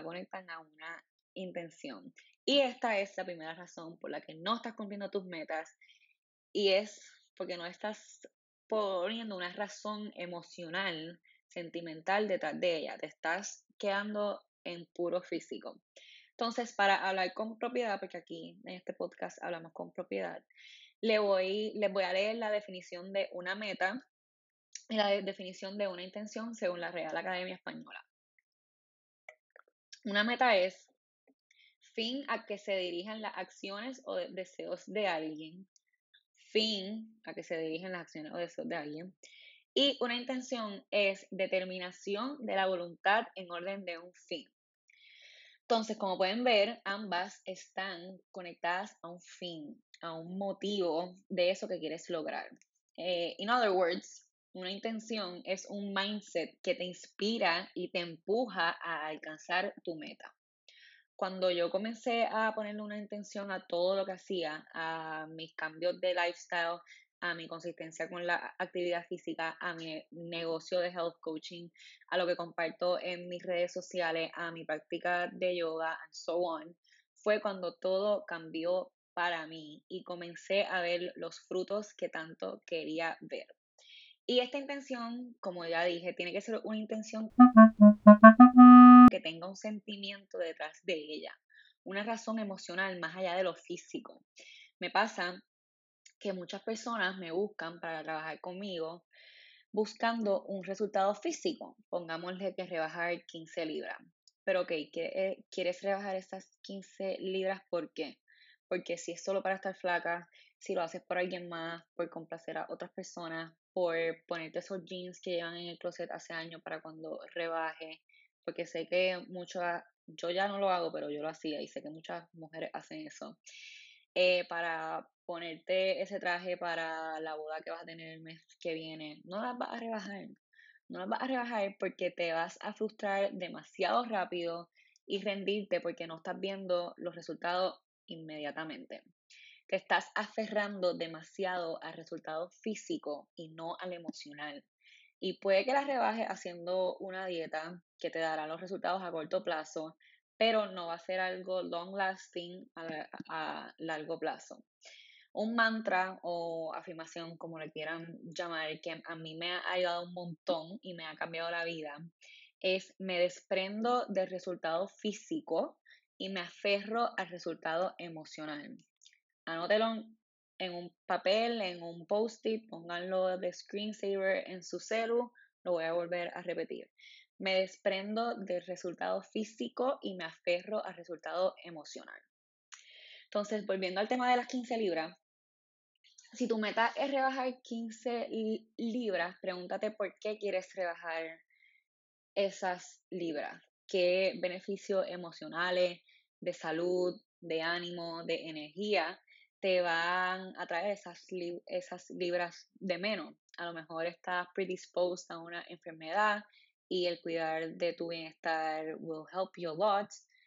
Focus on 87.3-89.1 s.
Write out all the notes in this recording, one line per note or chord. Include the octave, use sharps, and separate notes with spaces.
B3
A3
G#3
G#3
A3
B3
B3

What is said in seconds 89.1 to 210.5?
que tenga un sentimiento detrás de ella, una razón emocional más allá de lo físico. Me pasa que muchas personas me buscan para trabajar conmigo buscando un resultado físico. Pongámosle que rebajar 15 libras. Pero ok, ¿quieres rebajar esas 15 libras? ¿Por qué? Porque si es solo para estar flaca, si lo haces por alguien más, por complacer a otras personas, por ponerte esos jeans que llevan en el closet hace años para cuando rebaje, porque sé que muchas, yo ya no lo hago, pero yo lo hacía y sé que muchas mujeres hacen eso. Eh, para ponerte ese traje para la boda que vas a tener el mes que viene, no las vas a rebajar. No las vas a rebajar porque te vas a frustrar demasiado rápido y rendirte porque no estás viendo los resultados inmediatamente te estás aferrando demasiado al resultado físico y no al emocional. Y puede que la rebajes haciendo una dieta que te dará los resultados a corto plazo, pero no va a ser algo long lasting a, largo plazo. Un mantra o afirmación, como le quieran llamar, que a mí me ha ayudado un montón y me ha cambiado la vida, es me desprendo del resultado físico y me aferro al resultado emocional anótelo en un papel, en un post-it, pónganlo de screensaver en su celu, lo voy a volver a repetir. Me desprendo del resultado físico y me aferro al resultado emocional. Entonces, volviendo al tema de las 15 libras, Si tu meta es rebajar 15 libras, pregúntate por qué quieres rebajar esas libras. ¿Qué beneficios emocionales, de salud, de ánimo, de energía te van a traer esas, esas libras de menos? A lo mejor estás predisposed a una enfermedad y el cuidar de tu bienestar will help you a lot.